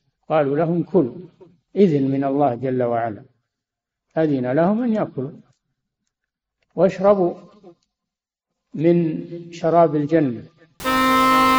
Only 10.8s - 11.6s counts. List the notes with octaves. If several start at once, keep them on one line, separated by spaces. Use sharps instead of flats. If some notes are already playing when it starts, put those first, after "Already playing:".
D#3 C4
D#3
D#3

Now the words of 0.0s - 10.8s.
قالوا لهم كلوا. إذن من الله جل وعلا. أذن لهم أن يأكلوا. واشربوا من شراب الجنة